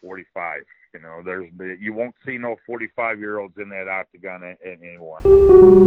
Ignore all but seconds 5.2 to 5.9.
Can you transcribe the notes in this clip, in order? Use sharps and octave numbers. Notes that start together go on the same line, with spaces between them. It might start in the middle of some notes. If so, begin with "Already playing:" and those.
C2 G4
F#4
G3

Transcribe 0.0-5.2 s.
45. You know, there's you won't see no 45 year olds in that octagon anymore.